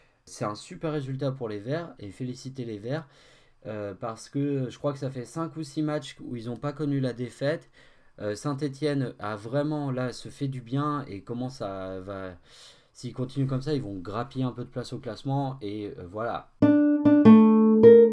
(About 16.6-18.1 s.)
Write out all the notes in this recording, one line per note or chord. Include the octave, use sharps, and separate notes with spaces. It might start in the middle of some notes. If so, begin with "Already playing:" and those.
D4
D4
A3
A#4